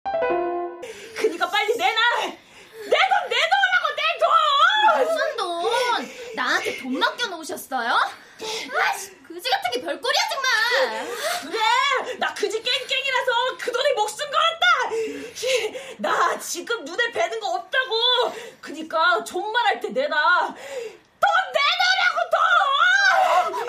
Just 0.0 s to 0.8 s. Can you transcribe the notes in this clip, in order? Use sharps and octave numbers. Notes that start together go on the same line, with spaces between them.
G5
E5
B4
F4